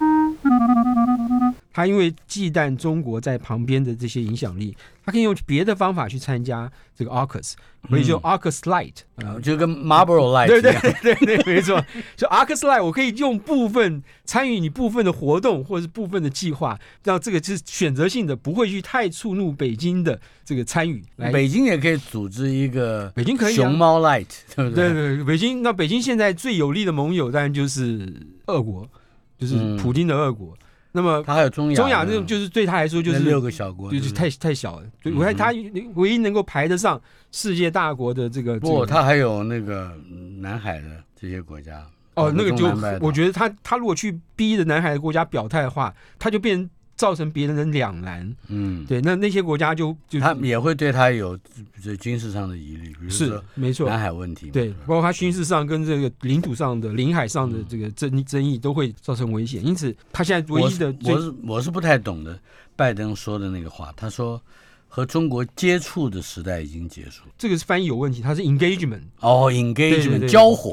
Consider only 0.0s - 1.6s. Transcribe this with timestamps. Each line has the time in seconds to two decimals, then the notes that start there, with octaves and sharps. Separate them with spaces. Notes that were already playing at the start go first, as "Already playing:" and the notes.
Already playing: D#4
0.45 C#4
0.49 B3
0.59 A#3
0.68 B3
0.75 A#3
0.84 B3
0.95 A#3
1.06 B3
1.17 A#3
1.29 B3
1.40 B3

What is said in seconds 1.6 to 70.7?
他因为忌惮中国在旁边的这些影响力，他可以用别的方法去参加这个 AUKUS，所以就 AUKUS Light，啊，就跟 Marlboro Light 对对对对，没错，就 AUKUS Light，我可以用部分参与你部分的活动或者是部分的计划，让这个是选择性的，不会去太触怒北京的这个参与。北京也可以组织一个北京可以熊猫 Light，对不对？对对，北京那北京现在最有力的盟友当然就是俄国，就是普京的俄国。那么他还有中亚，中亚这种就是对他来说就是六个小国，就是太太小了。我看他唯一能够排得上世界大国的这个，不，他还有那个南海的这些国家。哦，那个就我觉得他他如果去逼着南海的国家表态的话，他就变造成别人的两难。嗯，对，那那些国家就就他也会对他有这军事上的疑虑，比如说没错，南海问题，对，包括他军事上跟这个领土上的领海上的这个争争议都会造成危险。因此，他现在唯一的我是我是不太懂的，拜登说的那个话，他说 和中国接触的时代已经结束，这个是翻译有问题，他是 engagement 哦，engagement 交火。